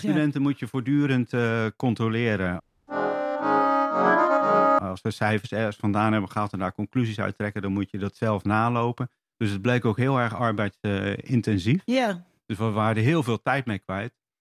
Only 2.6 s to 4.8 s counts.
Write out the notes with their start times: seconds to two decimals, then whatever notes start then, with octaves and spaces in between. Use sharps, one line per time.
2.90 E2 B2 G#3 C4 D4
3.40 G#2 D#3 G#3 C#4 D#4
3.90 E2 C#3 F#3 A#3 C#4 D#4
4.03 D4 E4
4.16 D#4 F4
4.29 C#4 D#4
4.41 F#2 D#3 G#3 C#4 D#4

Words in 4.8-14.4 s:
Als we cijfers ergens vandaan hebben gehaald en daar conclusies uit trekken, dan moet je dat zelf nalopen. Dus het bleek ook heel erg arbeidsintensief. Ja, Dus we waren er heel veel tijd mee kwijt.